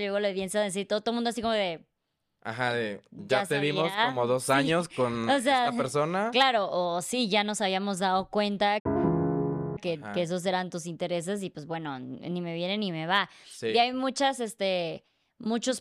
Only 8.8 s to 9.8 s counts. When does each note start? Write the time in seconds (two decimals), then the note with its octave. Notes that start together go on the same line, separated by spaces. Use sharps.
8.85 C#2 E4
8.96 F4
9.03 E3 E4
9.19 C#2
9.36 C#3
9.53 C#3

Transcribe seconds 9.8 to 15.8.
que, que esos eran tus intereses y pues bueno, ni me viene ni me va. Sí. Y hay muchas, este, muchos